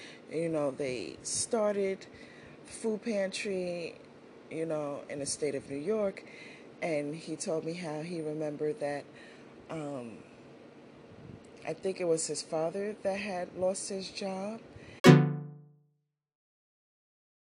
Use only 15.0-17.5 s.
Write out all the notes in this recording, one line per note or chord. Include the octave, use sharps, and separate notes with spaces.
D3 F3 B3 F#4 C#5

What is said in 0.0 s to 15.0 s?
you know, they started food pantry, you know, in the state of New York." And he told me how he remembered that um, I think it was his father that had lost his job,